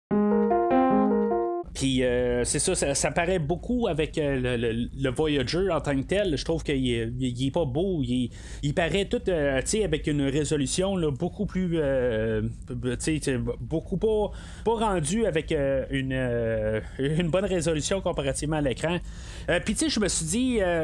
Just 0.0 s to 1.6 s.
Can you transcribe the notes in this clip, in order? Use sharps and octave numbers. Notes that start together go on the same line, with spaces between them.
G#3
A#4
F4
C4
G#3
A#4
F4